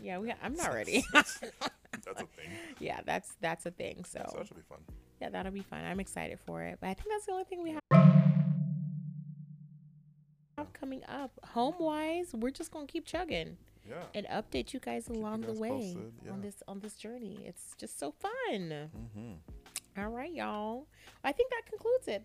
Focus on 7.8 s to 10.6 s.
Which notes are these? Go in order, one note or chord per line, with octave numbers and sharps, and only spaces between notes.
D3 D#3 F3 F#3 E5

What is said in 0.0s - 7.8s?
Yeah, we. I'm not ready. That's a thing. yeah, that's that's a thing. So So that should be fun. yeah, that'll be fun. I'm excited for it. But I think that's the only thing we Yeah.